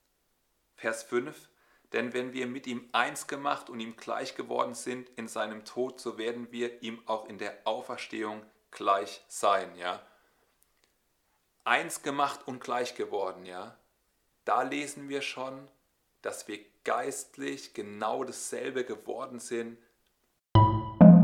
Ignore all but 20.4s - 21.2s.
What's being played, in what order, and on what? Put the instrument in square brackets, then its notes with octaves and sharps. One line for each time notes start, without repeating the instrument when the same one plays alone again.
[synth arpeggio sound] A2 B5
F3 G#3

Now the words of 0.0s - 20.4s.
Vers 5, denn wenn wir mit ihm eins gemacht und ihm gleich geworden sind in seinem Tod, so werden wir ihm auch in der Auferstehung gleich sein, ja. Eins gemacht und gleich geworden, ja. Da lesen wir schon, dass wir geistlich genau dasselbe geworden sind